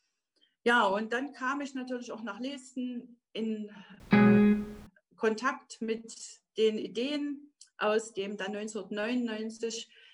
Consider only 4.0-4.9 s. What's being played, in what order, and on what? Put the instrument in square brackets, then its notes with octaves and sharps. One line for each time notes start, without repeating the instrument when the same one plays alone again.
[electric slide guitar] B2 F#3 G#3 G#4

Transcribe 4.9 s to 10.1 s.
Kontakt mit den Ideen aus dem dann 1999